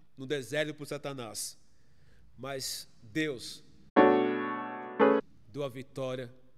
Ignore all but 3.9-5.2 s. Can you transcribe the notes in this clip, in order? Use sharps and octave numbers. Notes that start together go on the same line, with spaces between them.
B2 A3 D4 F#4 C#5
A3 C#4 G#4 B4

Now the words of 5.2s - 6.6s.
deu a vitória